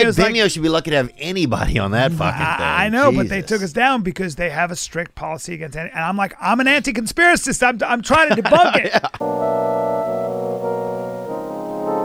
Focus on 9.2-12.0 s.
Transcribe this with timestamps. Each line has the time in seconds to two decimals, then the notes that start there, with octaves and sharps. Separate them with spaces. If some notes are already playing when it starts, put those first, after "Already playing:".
Already playing: B2 F#3 A#3 D4
9.41 E5
10.03 B2 F#3 A#3
10.64 A#4
11.24 C#3 F3 G#3 C4 D#4
11.86 A4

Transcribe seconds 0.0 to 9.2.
Vimeo's like- Vimeo should be lucky to have anybody on that fucking thing. I, I know, but they took us down because they have a strict policy against any. And I'm like, I'm an anti-conspiracist. I'm, I'm trying to debunk it,